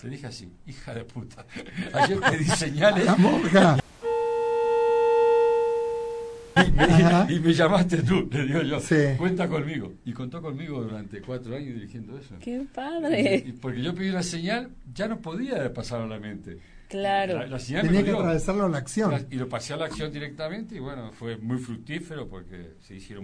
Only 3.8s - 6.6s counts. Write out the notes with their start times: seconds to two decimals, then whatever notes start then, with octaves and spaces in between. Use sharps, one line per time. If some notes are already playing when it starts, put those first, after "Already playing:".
4.02 A#4 A5